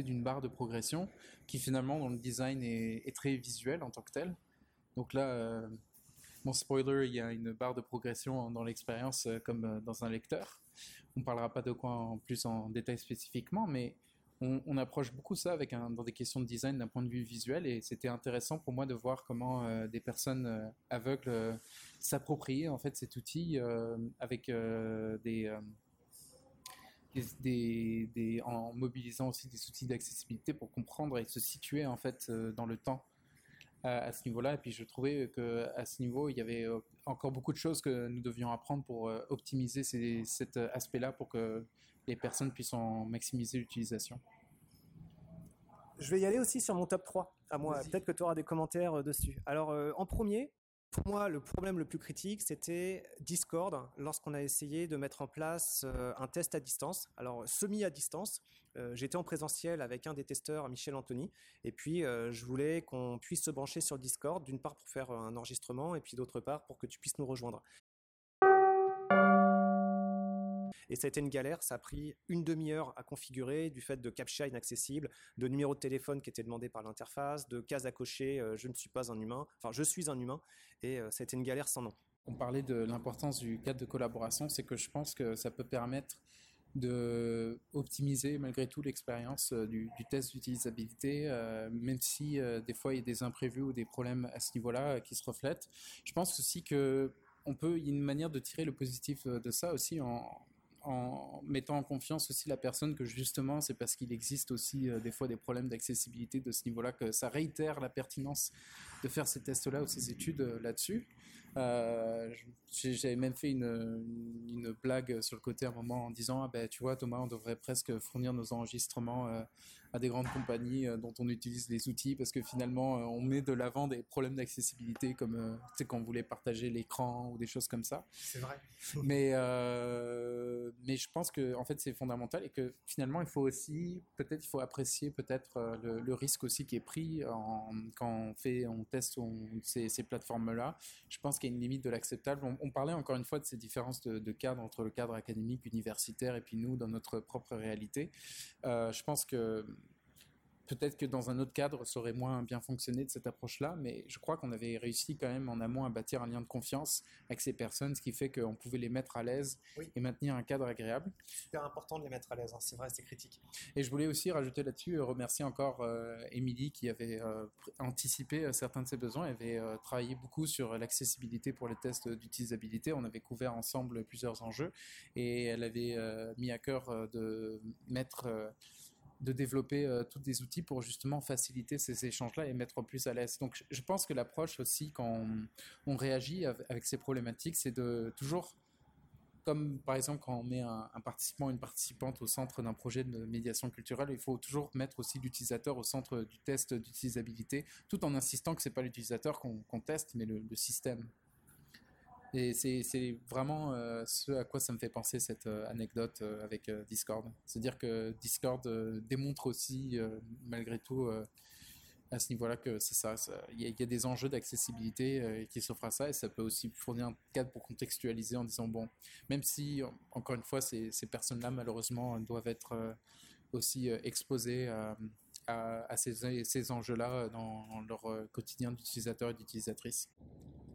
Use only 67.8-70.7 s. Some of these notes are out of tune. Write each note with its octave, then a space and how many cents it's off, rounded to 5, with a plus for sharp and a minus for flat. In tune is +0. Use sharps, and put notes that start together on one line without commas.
G4 -40 D#6 +0
G3 +0 D5 -30 F5 +25